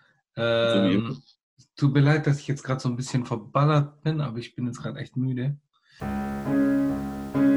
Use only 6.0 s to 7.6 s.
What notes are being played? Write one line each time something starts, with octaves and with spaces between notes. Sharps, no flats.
C#2
C#3 G#3 C#4
C#2
C#3 G#3 C#4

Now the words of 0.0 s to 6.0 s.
Ähm, tut mir leid, dass ich jetzt gerade so ein bisschen verballert bin, aber ich bin jetzt gerade echt müde.